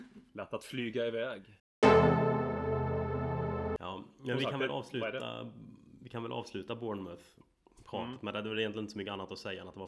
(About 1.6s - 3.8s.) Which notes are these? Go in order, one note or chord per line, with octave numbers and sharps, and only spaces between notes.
E2 C3 G#3 A4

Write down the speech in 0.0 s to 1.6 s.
lätt att flyga iväg.